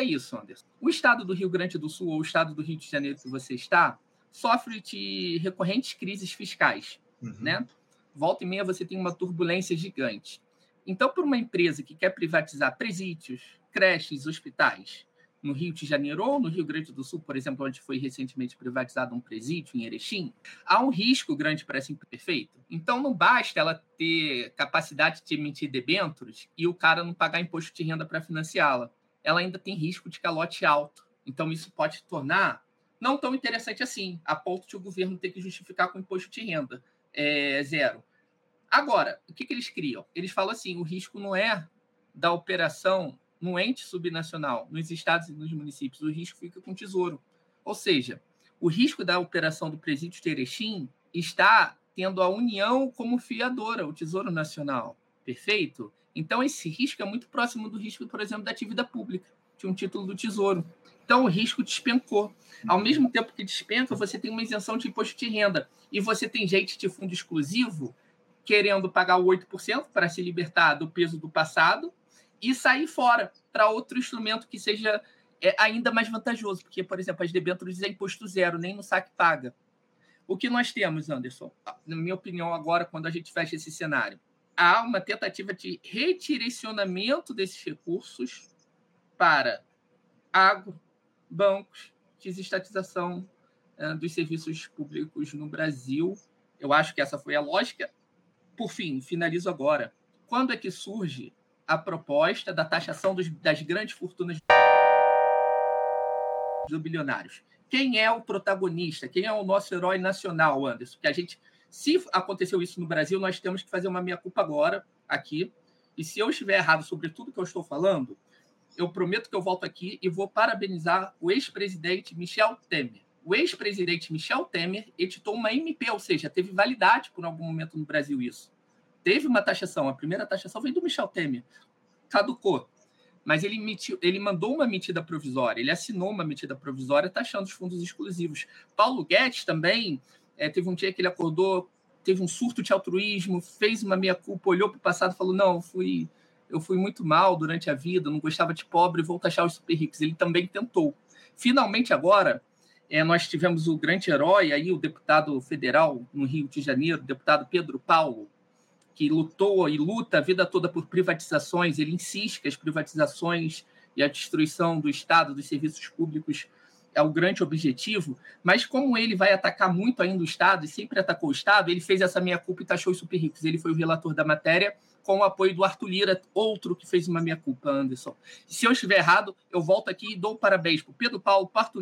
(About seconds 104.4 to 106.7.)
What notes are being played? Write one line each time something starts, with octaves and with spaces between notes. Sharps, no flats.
B4 D5 D#5 F#5 G5 A#5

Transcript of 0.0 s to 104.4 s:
é isso, Anderson? O estado do Rio Grande do Sul ou o estado do Rio de Janeiro que você está sofre de recorrentes crises fiscais, uhum. né? Volta e meia você tem uma turbulência gigante. Então, para uma empresa que quer privatizar presídios, creches, hospitais, no Rio de Janeiro ou no Rio Grande do Sul, por exemplo, onde foi recentemente privatizado um presídio em Erechim, há um risco grande para essa empresa perfeito. Então não basta ela ter capacidade de emitir debêntures e o cara não pagar imposto de renda para financiá-la. Ela ainda tem risco de calote alto. Então isso pode tornar não tão interessante assim, a ponto de o governo ter que justificar com imposto de renda é, zero. Agora, o que, que eles criam? Eles falam assim: o risco não é da operação no ente subnacional, nos estados e nos municípios, o risco fica com o Tesouro. Ou seja, o risco da operação do presídio de Erechim está tendo a União como fiadora, o Tesouro Nacional. Perfeito? Então, esse risco é muito próximo do risco, por exemplo, da dívida pública, de um título do Tesouro. Então, o risco despencou. Ao mesmo tempo que despenca, você tem uma isenção de imposto de renda. E você tem gente de fundo exclusivo querendo pagar o 8% para se libertar do peso do passado e sair fora para outro instrumento que seja é, ainda mais vantajoso, porque, por exemplo, as debêntures é imposto zero, nem no saque paga. O que nós temos, Anderson, na minha opinião, agora, quando a gente fecha esse cenário, há uma tentativa de redirecionamento desses recursos para agro, bancos, desestatização uh, dos serviços públicos no Brasil. Eu acho que essa foi a lógica. Por fim, finalizo agora. Quando é que surge a proposta da taxação dos, das grandes fortunas